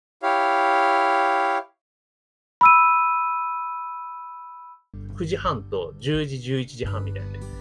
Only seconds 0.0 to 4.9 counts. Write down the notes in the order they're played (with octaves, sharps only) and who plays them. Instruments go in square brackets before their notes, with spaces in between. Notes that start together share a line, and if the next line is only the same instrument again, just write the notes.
[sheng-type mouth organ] E4 G4 C#5 F5
[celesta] B5 E6 D#7